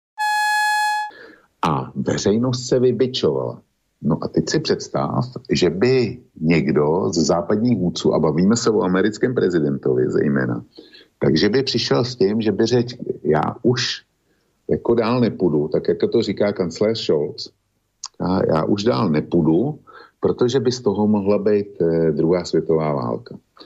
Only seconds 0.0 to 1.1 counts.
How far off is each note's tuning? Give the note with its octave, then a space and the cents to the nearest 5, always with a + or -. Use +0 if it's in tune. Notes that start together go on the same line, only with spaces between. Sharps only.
G#5 +30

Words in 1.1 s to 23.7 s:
a veřejnost se vybičovala. No a teď si představ, že by někdo z západních vůdců, a bavíme se o americkém prezidentovi zejména, takže by přišel s tím, že by řekl, já už jako dál nepůjdu, tak jako to říká kancléř Scholz, já, já už dál nepůjdu, protože by z toho mohla být eh, druhá světová válka.